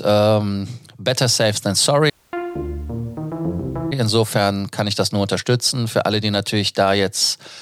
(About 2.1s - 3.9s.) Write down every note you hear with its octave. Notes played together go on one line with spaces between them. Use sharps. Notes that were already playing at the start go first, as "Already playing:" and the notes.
F4
D2
A#2
D#3
E3
F2
C2
E3